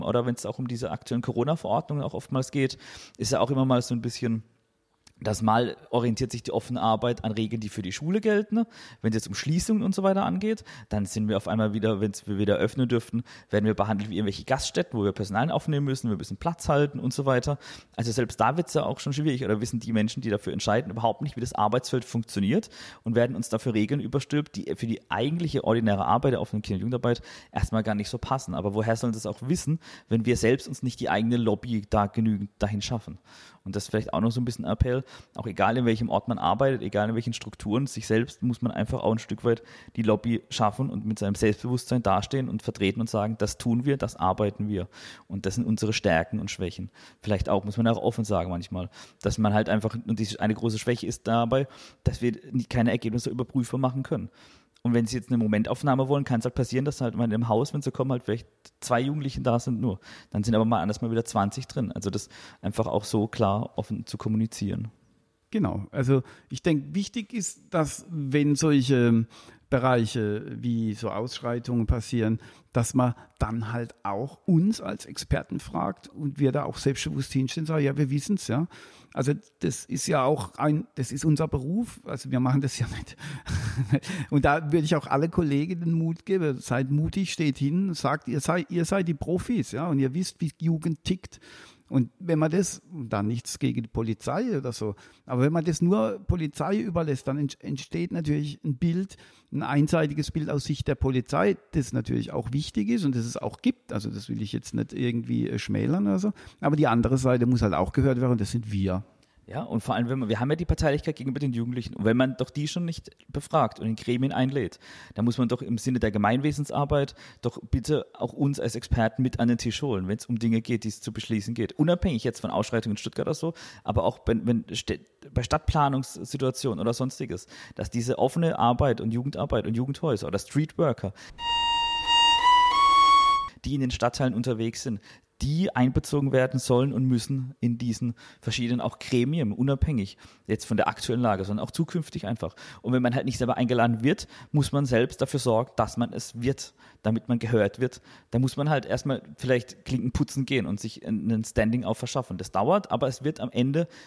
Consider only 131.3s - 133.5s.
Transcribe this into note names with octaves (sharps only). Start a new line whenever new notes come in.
A#5
A#5
B5
C#6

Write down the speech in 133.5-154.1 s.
die in den Stadtteilen unterwegs sind, die einbezogen werden sollen und müssen in diesen verschiedenen auch Gremien, unabhängig jetzt von der aktuellen Lage, sondern auch zukünftig einfach. Und wenn man halt nicht selber eingeladen wird, muss man selbst dafür sorgen, dass man es wird, damit man gehört wird. Da muss man halt erstmal vielleicht Klinken putzen gehen und sich einen Standing auch verschaffen. Das dauert, aber es wird am Ende,